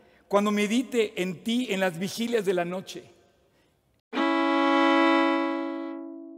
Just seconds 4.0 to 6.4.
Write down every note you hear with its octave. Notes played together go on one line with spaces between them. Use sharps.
C#4 E4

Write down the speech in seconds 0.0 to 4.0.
cuando medite en ti en las vigilias de la noche.